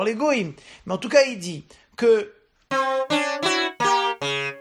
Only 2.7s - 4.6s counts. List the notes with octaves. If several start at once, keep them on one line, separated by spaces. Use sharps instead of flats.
C4
C#4 D4
E4 F#4
A#3 G4
C#3